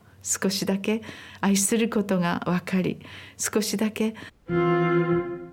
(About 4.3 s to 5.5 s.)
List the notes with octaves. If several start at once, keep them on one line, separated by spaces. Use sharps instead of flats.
E3 C4 F4